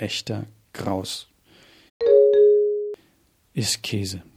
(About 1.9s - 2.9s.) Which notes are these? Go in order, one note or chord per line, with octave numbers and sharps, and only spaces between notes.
A#4
G#4 C#5
G#4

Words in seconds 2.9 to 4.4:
ist Käse.